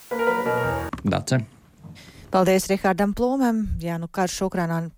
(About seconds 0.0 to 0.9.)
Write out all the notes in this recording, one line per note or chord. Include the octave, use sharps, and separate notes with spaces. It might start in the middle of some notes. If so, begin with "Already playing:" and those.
A#3 B4
A#4
F#3 B4
B4
B2 A#4
A#4
E2
C#5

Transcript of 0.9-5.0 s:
Dace? Paldies Rihardam Plūmēm. Jā, nu karš Ukrainā